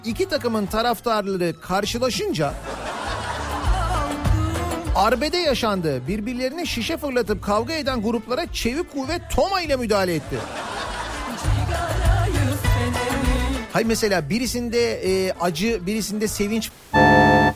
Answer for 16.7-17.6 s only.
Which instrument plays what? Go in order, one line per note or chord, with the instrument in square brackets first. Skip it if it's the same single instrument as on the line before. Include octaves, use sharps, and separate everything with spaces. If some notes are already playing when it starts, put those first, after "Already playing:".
[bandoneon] D2 G#2 A5